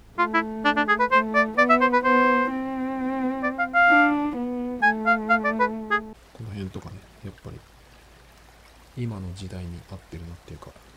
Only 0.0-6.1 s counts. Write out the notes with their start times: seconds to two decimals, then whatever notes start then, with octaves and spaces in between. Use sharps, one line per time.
0.18 A3 F4
0.34 E4
0.65 D4
0.76 D4
0.88 G#4
0.99 B4
1.11 A3 C5
1.35 D5
1.58 B3 D5
1.70 E5
1.81 C5
1.93 B4
2.04 B3 C5
2.50 C4
3.43 D5
3.59 F5
3.74 F5
3.90 D4
4.36 B3
4.82 A3 G#5
5.06 F5
5.30 F5
5.45 D5
5.60 B4
5.91 G#4